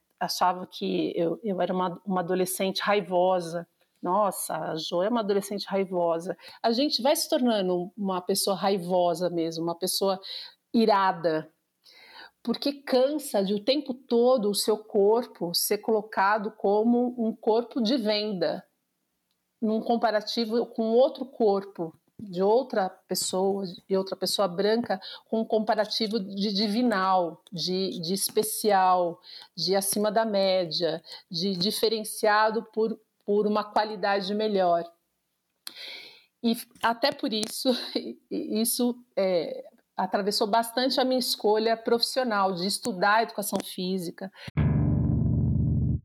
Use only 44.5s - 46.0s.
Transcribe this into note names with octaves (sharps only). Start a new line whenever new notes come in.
E1 D2 G2 D3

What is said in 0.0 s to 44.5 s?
Achavam que eu, eu era uma, uma adolescente raivosa. Nossa, a Jo é uma adolescente raivosa. A gente vai se tornando uma pessoa raivosa mesmo, uma pessoa irada, porque cansa de o tempo todo o seu corpo ser colocado como um corpo de venda, num comparativo com outro corpo de outra pessoa, de outra pessoa branca, com um comparativo de divinal, de, de especial, de acima da média, de diferenciado por, por uma qualidade melhor. E até por isso, isso é, atravessou bastante a minha escolha profissional de estudar educação física,